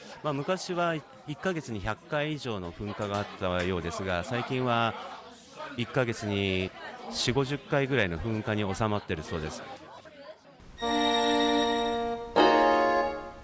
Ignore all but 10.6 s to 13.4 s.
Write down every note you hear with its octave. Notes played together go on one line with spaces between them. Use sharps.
A#3 D4 A#6
A#3 D#4 F4 F#4 G#4 C#5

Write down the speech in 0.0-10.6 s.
まあ、昔は1ヶ月に100回以上の噴火があったようですが最近は 1ヶ月に 4 5 0回ぐらいの噴火に収まっているそうです